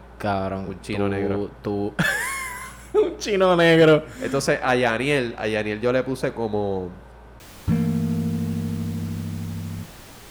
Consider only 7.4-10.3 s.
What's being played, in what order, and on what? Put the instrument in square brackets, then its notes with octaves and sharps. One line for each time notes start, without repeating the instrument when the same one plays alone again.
[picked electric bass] G2 E3 A3 A#3